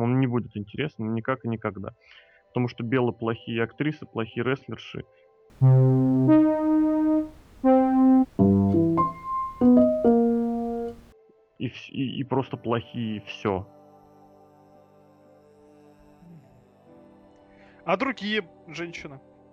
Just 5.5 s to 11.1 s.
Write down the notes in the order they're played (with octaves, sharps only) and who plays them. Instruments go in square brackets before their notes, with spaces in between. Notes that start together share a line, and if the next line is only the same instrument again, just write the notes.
[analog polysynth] C3
D#4
C4
[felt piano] G2
E3
C6
B3
D#5
A#3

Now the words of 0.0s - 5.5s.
Он не будет интересным никак и никогда. Потому что Бело плохие актрисы, плохие рестлерши